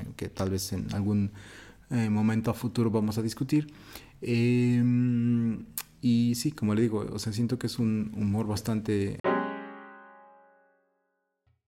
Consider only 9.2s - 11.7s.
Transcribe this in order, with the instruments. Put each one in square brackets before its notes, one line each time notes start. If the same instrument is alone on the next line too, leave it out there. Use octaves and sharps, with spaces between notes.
[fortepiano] F#3 G#3 C#4 G4 G#4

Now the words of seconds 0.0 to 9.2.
que tal vez en algún eh, momento a futuro vamos a discutir. y sí, como le digo, o sea, siento que es un humor bastante